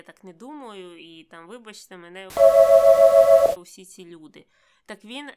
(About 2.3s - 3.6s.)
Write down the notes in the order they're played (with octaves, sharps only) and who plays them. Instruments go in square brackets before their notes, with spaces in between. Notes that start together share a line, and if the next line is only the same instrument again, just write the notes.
[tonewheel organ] C#5 E5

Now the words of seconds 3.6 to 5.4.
усі ці люди. Так він